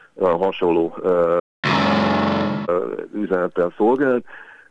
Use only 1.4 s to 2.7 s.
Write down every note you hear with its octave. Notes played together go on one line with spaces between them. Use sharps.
C#2 F#2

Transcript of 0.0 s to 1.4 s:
hasonló